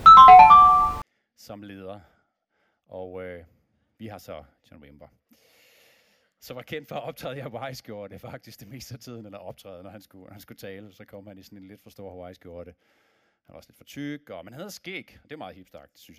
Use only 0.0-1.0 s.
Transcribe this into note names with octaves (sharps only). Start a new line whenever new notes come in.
E6
C6
F#5
A5
D6